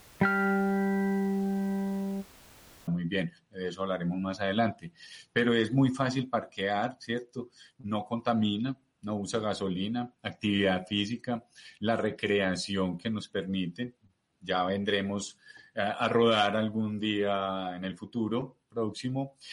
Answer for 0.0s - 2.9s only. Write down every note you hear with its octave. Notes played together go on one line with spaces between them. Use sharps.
G3 G4 F6